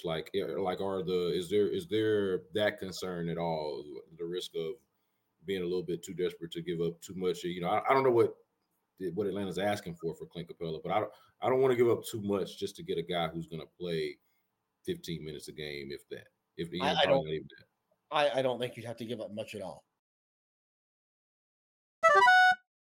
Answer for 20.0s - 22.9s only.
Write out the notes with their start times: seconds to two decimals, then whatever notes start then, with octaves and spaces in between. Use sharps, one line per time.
22.04 E5
22.09 D5
22.15 G4
22.21 B5
22.27 F#5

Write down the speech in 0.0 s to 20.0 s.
Like, eh, like are the is there is there that concern at all? The risk of being a little bit too desperate to give up too much. You know, I, I don't know what what Atlanta's asking for for Clint Capela, but I don't I don't want to give up too much just to get a guy who's going to play 15 minutes a game, if that. If you know, I, I don't, I, I don't think you'd have to give up much at all